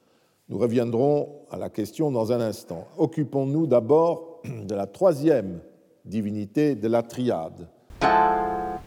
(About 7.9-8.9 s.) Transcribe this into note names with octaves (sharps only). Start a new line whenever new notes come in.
F3 G#3 E4 A4 F#5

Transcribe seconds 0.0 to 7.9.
Nous reviendrons à la question dans un instant. Occupons-nous d'abord de la troisième divinité de la triade,